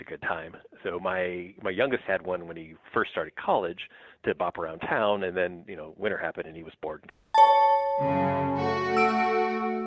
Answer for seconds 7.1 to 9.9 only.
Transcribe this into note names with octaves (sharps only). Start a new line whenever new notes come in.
C#5 A5
F#2 C#3
A3 F#4
E6 D7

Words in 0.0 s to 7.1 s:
a good time. So my my youngest had one when he first started college to bop around town, and then you know winter happened and he was bored and